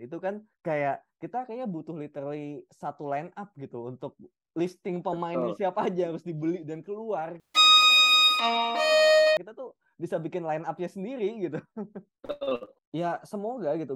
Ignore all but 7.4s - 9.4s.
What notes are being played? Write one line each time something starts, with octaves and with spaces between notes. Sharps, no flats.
D#6
A#3
D#5